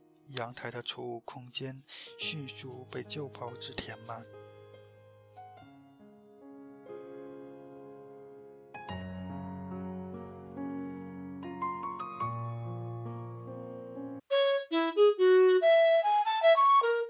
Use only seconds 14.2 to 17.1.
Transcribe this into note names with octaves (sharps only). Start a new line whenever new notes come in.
C#5
E4
G#4
F#4
E5
G#5
A5
E5
C#6
A#4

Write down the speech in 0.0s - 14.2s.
阳台的储物空间迅速被旧报纸填满。